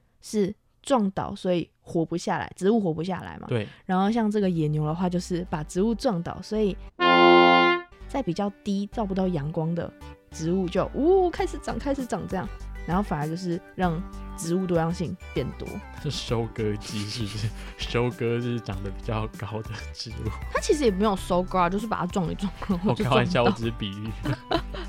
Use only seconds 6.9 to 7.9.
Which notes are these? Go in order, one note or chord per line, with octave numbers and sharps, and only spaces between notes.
F2 F4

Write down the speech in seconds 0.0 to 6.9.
是撞倒，所以活不下来，植物活不下来嘛。对，然后像这个野牛的话，就是把植物撞倒，所以